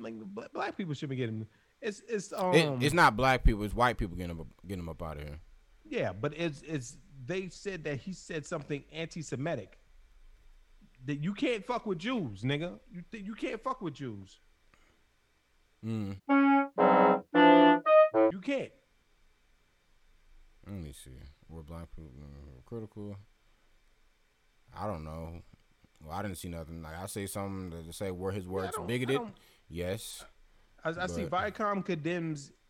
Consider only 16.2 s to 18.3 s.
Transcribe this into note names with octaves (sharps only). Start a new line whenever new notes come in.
C#4
E2 G#2 C#3 F#3 G3 C4
E3 F3 D4
D#5
A2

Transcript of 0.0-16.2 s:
Like black people should be getting. It's it's um. it, it's not black people; it's white people getting them getting them up out of here. Yeah, but it's it's they said that he said something anti-Semitic. That you can't fuck with Jews, nigga. You th- you can't fuck with Jews. Mm.